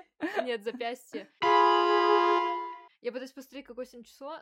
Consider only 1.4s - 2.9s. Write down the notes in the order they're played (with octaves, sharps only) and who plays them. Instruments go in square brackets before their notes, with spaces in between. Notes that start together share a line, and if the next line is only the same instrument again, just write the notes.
[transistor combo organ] F4 [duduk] G#4 [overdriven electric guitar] B5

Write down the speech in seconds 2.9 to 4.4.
Я пытаюсь посмотреть, какое сегодня число.